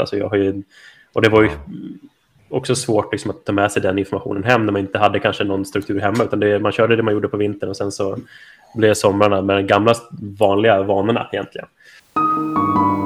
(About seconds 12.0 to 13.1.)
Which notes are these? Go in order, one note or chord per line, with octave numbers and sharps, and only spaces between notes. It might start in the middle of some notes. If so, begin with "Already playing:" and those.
D#3 D#6
D#3
G2 C#6
G2 B5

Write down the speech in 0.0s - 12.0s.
Alltså jag har ju, och det var ju också svårt liksom, att ta med sig den informationen hem när man inte hade kanske någon struktur hemma. Utan det, man körde det man gjorde på vintern och sen så blev somrarna med de gamla vanliga vanorna egentligen.